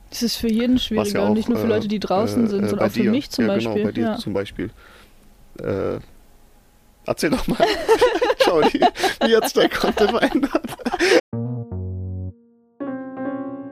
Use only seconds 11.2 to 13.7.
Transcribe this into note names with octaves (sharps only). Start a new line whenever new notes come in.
A#2 A#3
B2
A#2
F#2
C#4
C4
C4
C#4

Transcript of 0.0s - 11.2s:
Es ist für jeden schwieriger ja auch, und nicht nur für äh, Leute, die draußen äh, sind, äh, sondern auch für dir. mich zum ja, Beispiel. Genau, bei dir ja. zum Beispiel. Äh, erzähl doch mal. Schau, wie, wie hat's dein Content verändert?